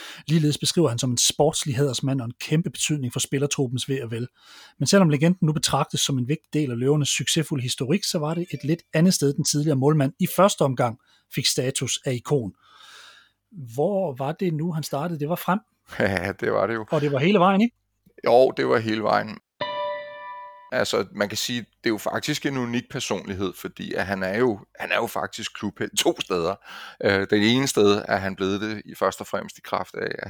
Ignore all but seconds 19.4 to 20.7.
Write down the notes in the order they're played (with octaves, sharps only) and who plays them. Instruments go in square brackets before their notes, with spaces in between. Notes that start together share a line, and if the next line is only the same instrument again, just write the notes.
[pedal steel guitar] D5 B5